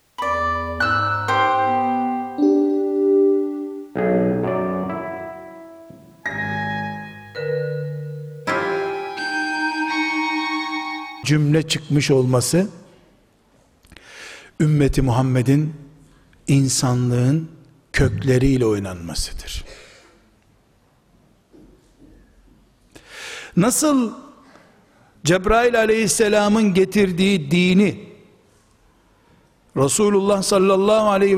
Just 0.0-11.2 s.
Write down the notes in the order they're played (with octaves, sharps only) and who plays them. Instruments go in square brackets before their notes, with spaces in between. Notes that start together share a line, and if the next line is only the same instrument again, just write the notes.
[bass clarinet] E2 [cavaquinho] D5 B5
[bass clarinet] G#2 [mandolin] E6 F#6
[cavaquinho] G4 C5
[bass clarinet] B3
[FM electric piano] D4 G4
[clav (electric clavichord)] B1 G#4
F#2 D5
E4
[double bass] G#1 [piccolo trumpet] G#5 [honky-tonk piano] A#6
[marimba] D3 A#4 B4
[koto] E4 F4 G4 [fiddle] G5 G#5
[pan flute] D#4 [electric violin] G6
[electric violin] C#6 A#6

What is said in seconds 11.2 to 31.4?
cümle çıkmış olması, ümmeti Muhammed'in insanlığın kökleriyle oynanmasıdır. Nasıl Cebrail aleyhisselamın getirdiği dini Resulullah sallallahu aleyhi